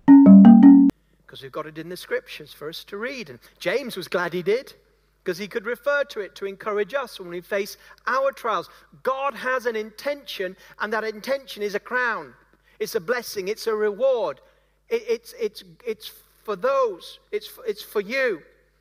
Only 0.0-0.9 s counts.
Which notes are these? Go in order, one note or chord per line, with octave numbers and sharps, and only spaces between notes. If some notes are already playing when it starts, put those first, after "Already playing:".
C#4
G3
A#3
C#4